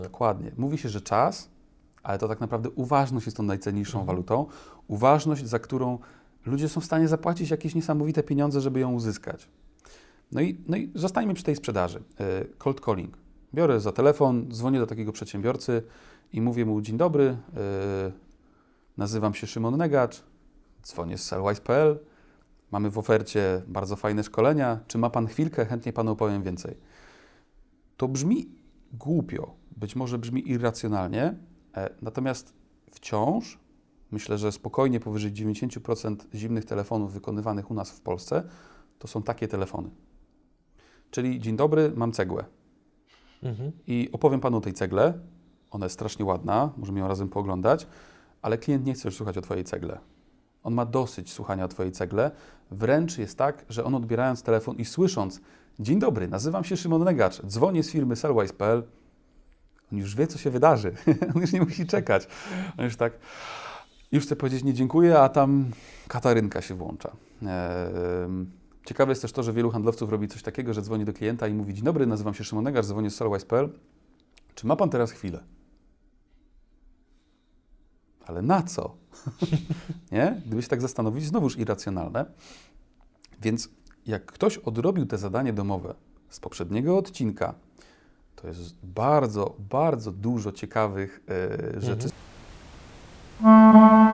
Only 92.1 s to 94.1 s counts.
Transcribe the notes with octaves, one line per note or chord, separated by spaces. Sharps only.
A3
A3